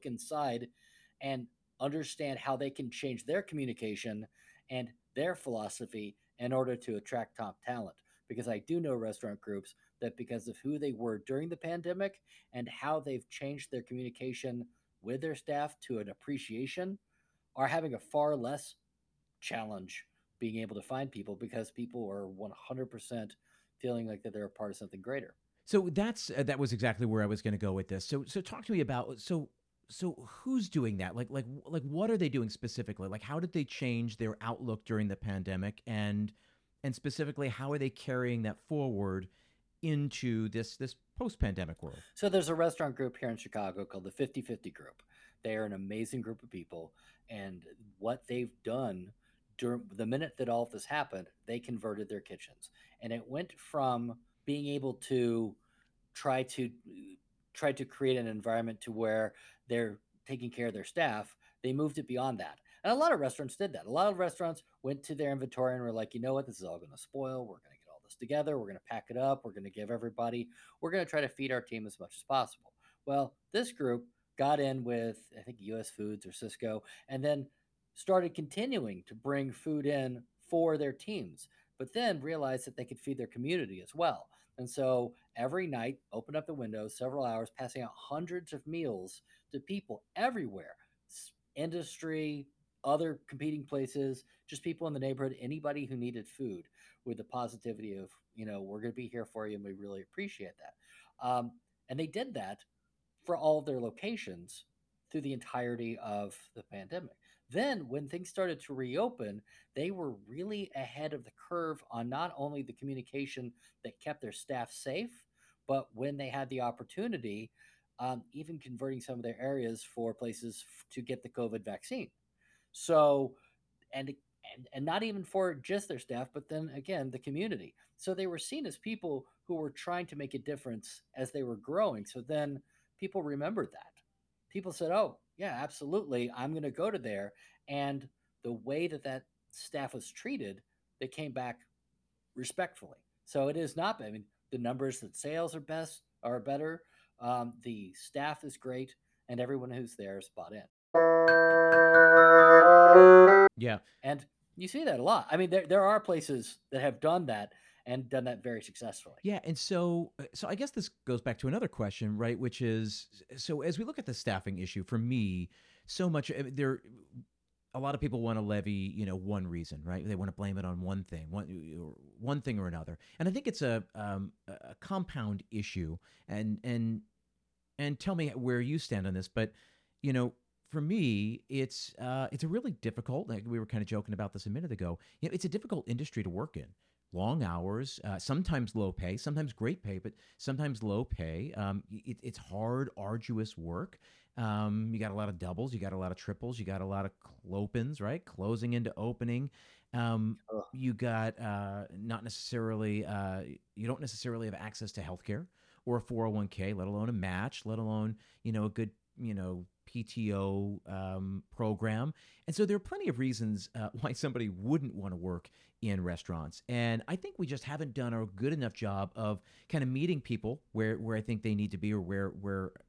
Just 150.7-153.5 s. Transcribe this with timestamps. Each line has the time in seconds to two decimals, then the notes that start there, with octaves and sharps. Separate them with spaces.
150.95 E3
151.28 G6
151.51 G6
151.72 G6
151.94 F#6
152.17 E6
152.39 D#6
152.61 F3
152.87 F3
152.94 F#3
153.26 G3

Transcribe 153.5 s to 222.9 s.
Yeah, and you see that a lot. I mean, there there are places that have done that and done that very successfully. Yeah, and so uh, so I guess this goes back to another question, right? Which is so as we look at the staffing issue, for me, so much there a lot of people want to levy, you know, one reason, right? They want to blame it on one thing, one one thing or another, and I think it's a um, a compound issue. And and and tell me where you stand on this, but you know, for me, it's uh, it's a really difficult. Like we were kind of joking about this a minute ago. You know, it's a difficult industry to work in long hours, uh, sometimes low pay, sometimes great pay, but sometimes low pay. Um, it, it's hard, arduous work. Um, you got a lot of doubles, you got a lot of triples, you got a lot of clopens, right? Closing into opening. Um, you got uh, not necessarily, uh, you don't necessarily have access to healthcare or a 401k, let alone a match, let alone, you know, a good, you know, PTO um, program. And so there are plenty of reasons uh, why somebody wouldn't want to work in restaurants. And I think we just haven't done a good enough job of kind of meeting people where, where I think they need to be or where, where